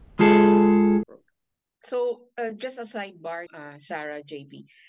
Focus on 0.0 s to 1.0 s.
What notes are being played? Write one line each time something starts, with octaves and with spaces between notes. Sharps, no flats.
G#3 F4 G#4 A4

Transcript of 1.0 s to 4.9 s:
program. So, uh, just a sidebar, uh, Sarah, JP.